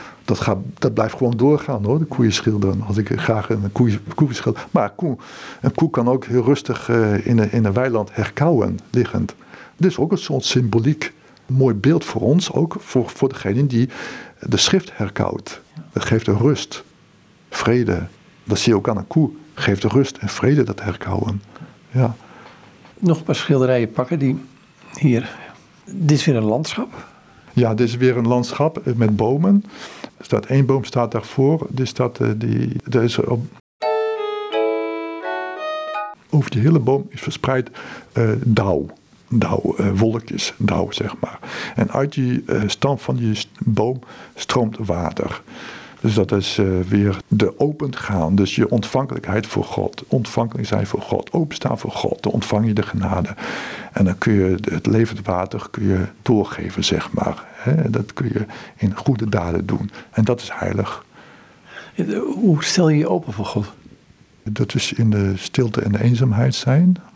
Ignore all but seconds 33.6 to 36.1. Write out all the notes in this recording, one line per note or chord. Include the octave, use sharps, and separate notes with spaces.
A4 D#5 F#5 A5
G#4
E4 A4 C#5 E5 G#5
F#4 C#5 E5 A5
D#5
D#5 G#5 D#6 F#6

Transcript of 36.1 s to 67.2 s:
over die hele boom is verspreid uh, dauw. Dauw, uh, wolkjes, dauw zeg maar. En uit die stam van die boom stroomt water. Dus dat is weer de open gaan. Dus je ontvankelijkheid voor God. Ontvankelijk zijn voor God. Openstaan voor God. Dan ontvang je de genade. En dan kun je het levend water kun je doorgeven, zeg maar. Dat kun je in goede daden doen. En dat is heilig. Hoe stel je je open voor God? Dat is in de stilte en de eenzaamheid zijn.